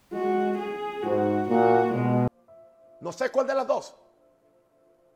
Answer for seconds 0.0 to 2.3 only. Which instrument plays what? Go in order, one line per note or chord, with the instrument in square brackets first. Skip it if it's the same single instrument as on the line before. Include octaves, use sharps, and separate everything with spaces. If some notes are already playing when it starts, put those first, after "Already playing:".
[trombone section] G#3 [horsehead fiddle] F#4
[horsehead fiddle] G#4
[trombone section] G#2 [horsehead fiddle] F#4
[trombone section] A#2 [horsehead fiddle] F#4
[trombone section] B2 [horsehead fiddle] G#3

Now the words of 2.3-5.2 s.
no sé cuál de las dos,